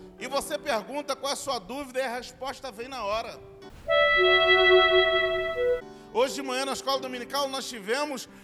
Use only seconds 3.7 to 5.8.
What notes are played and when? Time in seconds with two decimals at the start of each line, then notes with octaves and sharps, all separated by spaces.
3.88 D5 E5
4.17 F#4
5.56 B4